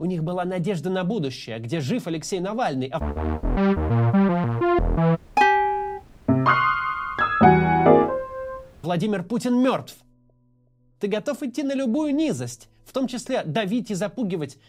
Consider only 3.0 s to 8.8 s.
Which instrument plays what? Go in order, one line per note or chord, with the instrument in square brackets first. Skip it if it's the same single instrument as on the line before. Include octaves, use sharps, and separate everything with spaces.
[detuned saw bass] D2
D#2
E1
G3
D#2
A#2
G3
F3
A#2
F4
E1
E3
[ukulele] G4 G#5
[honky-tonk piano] C3
C6 C#6 D#6 F6 F#6 C7
D#6 E6 G#6
E2 G3 F#4 F#5 G#5
A#3 C4 E4 F#4 G#4 D5
C5